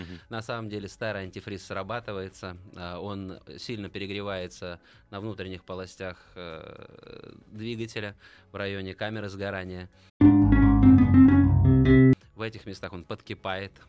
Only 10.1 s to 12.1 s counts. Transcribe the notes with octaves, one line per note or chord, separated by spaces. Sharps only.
G#2 D4
G#1
C#4
G#2
F#1 C4
F#1 B3
C4
F#1 C#4
C2
C3
C3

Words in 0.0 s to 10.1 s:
На самом деле старый антифриз срабатывается, а, он сильно перегревается на внутренних полостях э, двигателя в районе камеры сгорания.